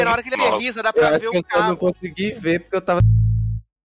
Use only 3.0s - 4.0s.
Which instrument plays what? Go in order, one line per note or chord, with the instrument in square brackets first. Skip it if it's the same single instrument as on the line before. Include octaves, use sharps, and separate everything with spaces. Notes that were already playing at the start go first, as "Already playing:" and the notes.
Already playing: [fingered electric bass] A1 A2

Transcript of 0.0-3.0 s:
na hora que ele risa, dá Eu pra acho ver o eu só não cabo. consegui ver porque eu tava